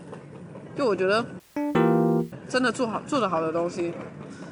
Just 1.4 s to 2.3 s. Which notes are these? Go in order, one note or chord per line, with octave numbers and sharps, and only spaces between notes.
D4
E3 A#3 F4 G4 A#4